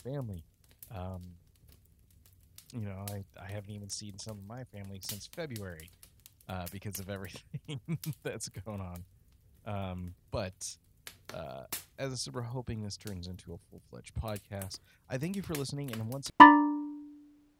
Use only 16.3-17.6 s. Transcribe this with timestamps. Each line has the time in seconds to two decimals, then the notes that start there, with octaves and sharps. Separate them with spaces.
16.40 D4 A#5 B5 D6 A6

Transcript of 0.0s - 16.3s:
family. Um, you know, I, I haven't even seen some of my family since February uh, because of everything that's going on. Um, but uh, as I said, we're hoping this turns into a full fledged podcast. I thank you for listening, and once